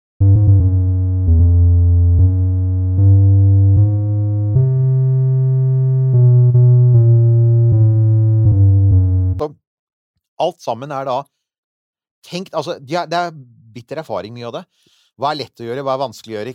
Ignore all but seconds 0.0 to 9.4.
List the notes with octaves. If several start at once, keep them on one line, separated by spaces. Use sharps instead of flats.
G2
G#2
G2
F#2
E2
F2
F#2
G2
G#2
C3
B2
B2
A#2
A2
G#2
G2
F#2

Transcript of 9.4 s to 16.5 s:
Og alt sammen er da tenkt Altså, det er, det er bitter erfaring, mye av det. Hva er lett å gjøre, hva er vanskelig å gjøre?